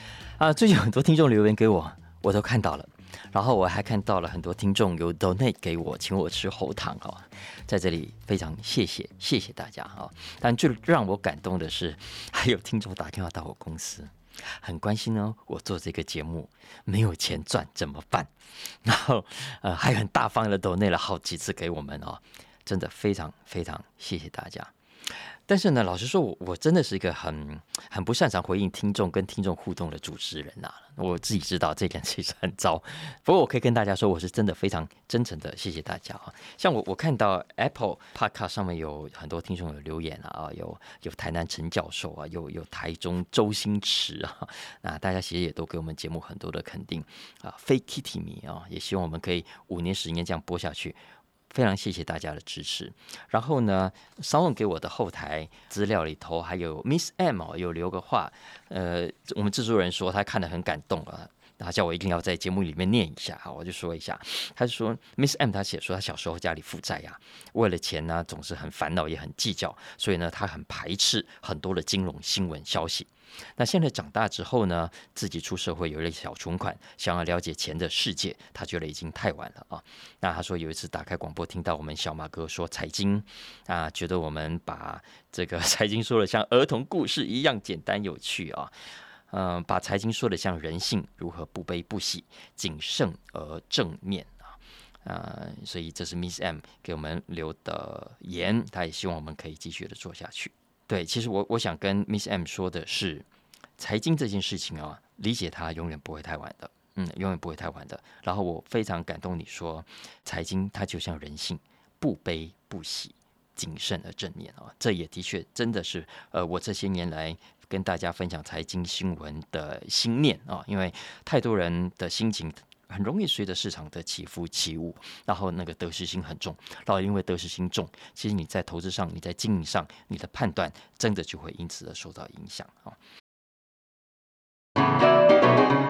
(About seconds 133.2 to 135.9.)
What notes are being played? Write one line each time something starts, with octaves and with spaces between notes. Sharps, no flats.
A2 C#3 E3 B3
E3 A#3 F#4 D5 E5
A#3 D#4 G4
B2 F#3 A3 D4 B4 C#5
C4 D#4 F#4 G#4
C#3